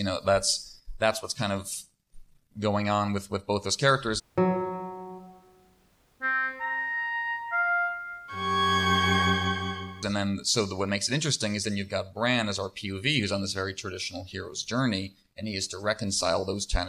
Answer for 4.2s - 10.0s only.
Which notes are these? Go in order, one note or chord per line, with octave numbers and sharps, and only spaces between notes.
F#3
C4
A#5
F5
F#2 G4 C#6 G6 G#6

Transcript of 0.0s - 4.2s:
You know that's that's what's kind of going on with with both those characters.